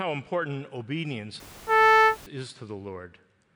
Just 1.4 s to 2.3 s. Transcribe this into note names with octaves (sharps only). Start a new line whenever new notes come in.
A4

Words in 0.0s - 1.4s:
how important obedience